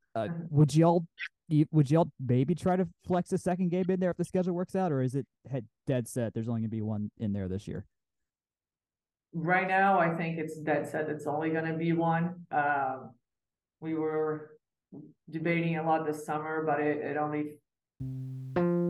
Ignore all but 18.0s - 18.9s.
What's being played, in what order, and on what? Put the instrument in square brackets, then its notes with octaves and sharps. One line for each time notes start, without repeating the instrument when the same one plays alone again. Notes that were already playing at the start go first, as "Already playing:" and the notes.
Already playing: [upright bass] C3
F3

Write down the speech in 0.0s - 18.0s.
Uh, would y'all would y'all maybe try to flex a second game in there if the schedule works out, or is it dead set? There's only going to be one in there this year. Right now, I think it's dead set. It's only going to be one. Um, we were debating a lot this summer, but it, it only